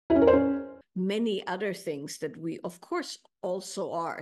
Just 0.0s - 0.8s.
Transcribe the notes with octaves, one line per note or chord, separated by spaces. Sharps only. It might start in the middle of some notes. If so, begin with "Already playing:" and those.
E4
C#4
A#4
C5
C#4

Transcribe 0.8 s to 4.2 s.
many other things that we of course also are.